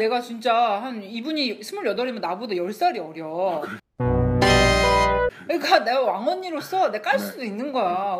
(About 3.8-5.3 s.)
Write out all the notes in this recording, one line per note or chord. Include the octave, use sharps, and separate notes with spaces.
A#1 F#2 B2
A#1 G3 D#5 C6
B4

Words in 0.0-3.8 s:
내가 진짜 한, 이분이 28이면 나보다 10살이 어려.